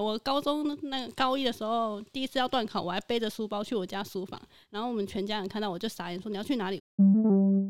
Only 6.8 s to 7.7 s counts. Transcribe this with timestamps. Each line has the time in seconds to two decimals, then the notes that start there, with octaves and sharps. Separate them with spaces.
6.98 G3
7.14 A3
7.24 A3
7.30 G3